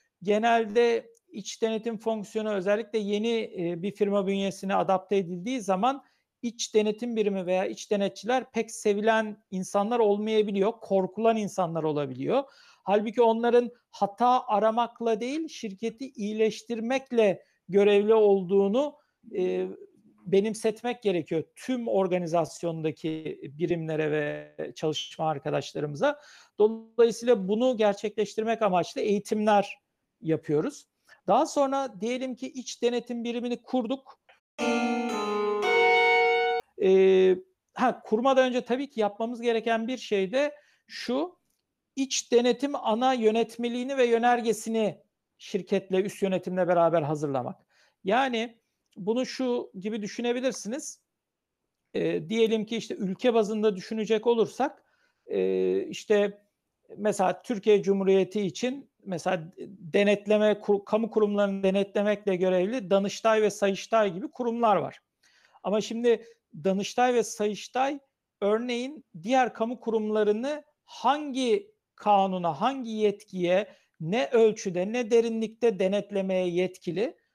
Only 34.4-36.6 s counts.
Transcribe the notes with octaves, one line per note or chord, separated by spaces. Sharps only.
A#3 B3 D4
G#3 A4
F#4 A#4 F#5